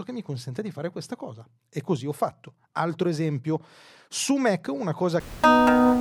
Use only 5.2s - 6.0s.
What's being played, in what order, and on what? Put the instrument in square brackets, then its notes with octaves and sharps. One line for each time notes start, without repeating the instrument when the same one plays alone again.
[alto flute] B3 [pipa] D#4
[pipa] D#3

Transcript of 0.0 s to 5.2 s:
che mi consenta di fare questa cosa. E così ho fatto. Altro esempio, su Mac una cosa